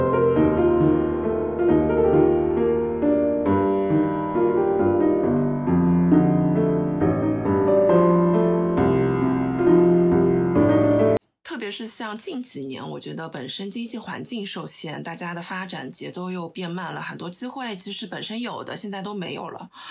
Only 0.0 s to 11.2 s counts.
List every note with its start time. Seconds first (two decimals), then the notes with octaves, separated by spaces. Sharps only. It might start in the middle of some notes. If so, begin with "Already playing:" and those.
Already playing: F1 C5
0.13 A#4
0.35 D#2 D#4
0.57 F4
0.80 D#3
1.24 A3
1.59 F4
1.68 D#2 D#4
1.89 A#4
1.97 A4
2.04 G4
2.12 D#3 F4
2.57 A#3
3.02 D4
3.46 G2
3.90 D#3
4.35 A#3 F4
4.49 F4
4.57 G4
4.79 G2 F4
5.00 D#4
5.23 G1
5.67 F2
6.11 D3 D#4
6.55 A3
7.00 A1 D#4
7.22 D#4
7.45 G2
7.68 D5
7.89 F3 C5
8.33 A3
8.77 C2
9.21 C3
9.59 F4
9.66 F3 D#4
10.11 C2
10.55 A2 D4
10.69 D#4
10.84 D4
10.99 A3